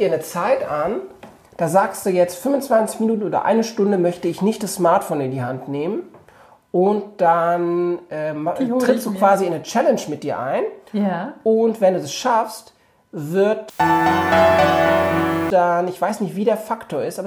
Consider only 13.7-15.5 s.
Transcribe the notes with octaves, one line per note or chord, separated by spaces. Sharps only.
E3 F#5 A5
F#2 F#5 A5
F#2 E5 G#5
E3 D5 F#5
F#2
E3